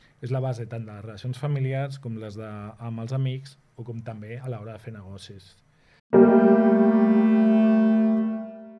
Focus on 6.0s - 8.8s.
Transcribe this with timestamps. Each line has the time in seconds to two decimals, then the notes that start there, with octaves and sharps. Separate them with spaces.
6.13 G3 A3 A#3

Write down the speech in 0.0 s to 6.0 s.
és la base tant de les relacions familiars com les de, amb els amics o com també a l'hora de fer negocis.